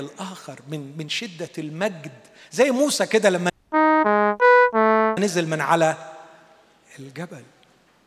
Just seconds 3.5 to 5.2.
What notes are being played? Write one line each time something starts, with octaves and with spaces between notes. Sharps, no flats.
D#4
G#3
B4
A3